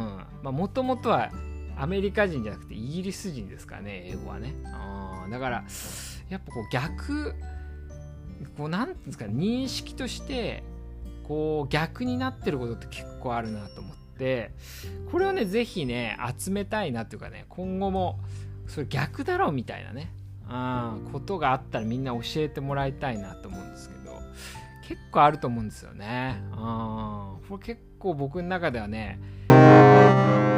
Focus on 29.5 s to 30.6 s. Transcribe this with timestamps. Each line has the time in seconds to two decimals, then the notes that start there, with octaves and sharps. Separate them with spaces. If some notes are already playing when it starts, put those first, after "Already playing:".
Already playing: C3 D#3
29.62 G#2
29.91 G3
30.19 G#2